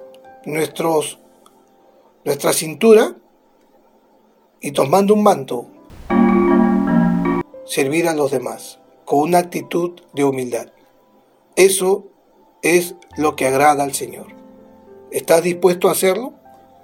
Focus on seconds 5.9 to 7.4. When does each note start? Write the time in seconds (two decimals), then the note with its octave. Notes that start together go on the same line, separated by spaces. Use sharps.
6.10 G3 A#3 C#4 F4
6.29 F4
6.48 G3 A#3 C#4
6.87 F3 A#3 C#4
7.25 C#4 F4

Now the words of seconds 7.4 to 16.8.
servir a los demás con una actitud de humildad. Eso es lo que agrada al Señor. ¿Estás dispuesto a hacerlo?